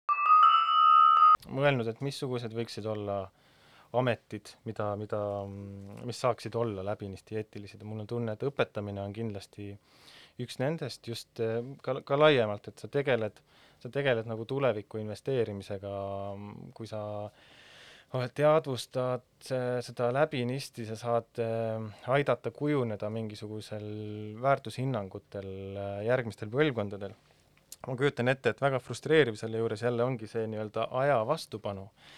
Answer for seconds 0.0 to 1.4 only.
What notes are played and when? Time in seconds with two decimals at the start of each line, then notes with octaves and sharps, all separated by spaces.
0.09 D6
0.26 D#6
0.43 E6
1.17 D#6